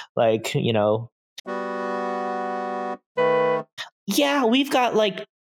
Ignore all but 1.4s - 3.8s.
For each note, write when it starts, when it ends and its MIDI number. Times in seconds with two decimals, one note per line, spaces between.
1.47 2.94 55
1.47 2.94 59
1.47 2.94 66
3.18 3.60 51
3.18 3.60 57
3.18 3.56 71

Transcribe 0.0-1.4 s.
Like, you know,